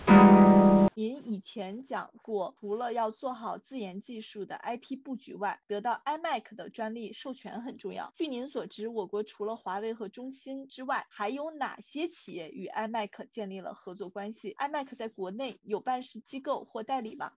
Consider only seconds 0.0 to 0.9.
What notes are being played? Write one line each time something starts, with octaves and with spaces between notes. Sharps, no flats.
E3 G3 G#3 B3 D#4 F4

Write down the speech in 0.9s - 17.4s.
您以前讲过。我除了要做好自研技术的 IP 布局外，得到 iMac 的专利授权很重要。据您所知，我国除了华为和中兴之外，还有哪些企业与 iMac 建立了合作关系？iMac 在国内有办事机构或代理吗？